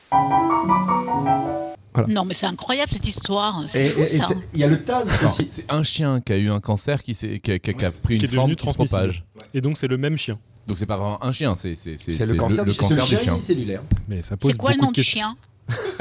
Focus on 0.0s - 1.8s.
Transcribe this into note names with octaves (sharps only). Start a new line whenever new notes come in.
C#3 G5 B5
G5 B5
E4
A#5 C#6
F#3
B5 D6
B3 A#5 C#6
F#5 A#5
C#3
E5 G5
E4
D5 F#5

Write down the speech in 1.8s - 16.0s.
Non, mais c'est incroyable cette histoire. Il y a le tas aussi. C'est un chien qui a eu un cancer qui, qui, a, qui a pris une forme qui se propage. Et donc c'est le même chien. Donc c'est pas vraiment un chien, c'est le cancer, le, cancer du chien. Mais ça pose C'est quoi le nom du chien?